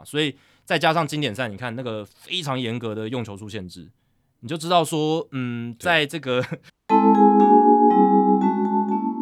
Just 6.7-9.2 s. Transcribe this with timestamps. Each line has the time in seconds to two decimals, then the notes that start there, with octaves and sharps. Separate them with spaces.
6.90 G#3 C4 E4 A4 A5
7.15 G#4 G#5
7.40 A#3 D4 F#4 G#4 G#5
7.90 G3 C4 E4
8.41 G#3 C#4 F#4 A5
8.65 A5
8.89 A#3 C#4 E4 A5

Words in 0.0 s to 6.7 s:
所以再加上经典赛，你看那个非常严格的用球数限制，你就知道说，嗯，在这个